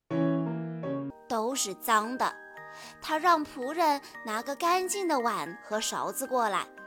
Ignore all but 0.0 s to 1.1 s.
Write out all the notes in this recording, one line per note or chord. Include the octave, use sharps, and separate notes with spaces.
E3 C#4 C#5
A#3
C#3 C#4 C#5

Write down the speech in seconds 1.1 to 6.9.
都是脏的。他让仆人拿个干净的碗和勺子过来，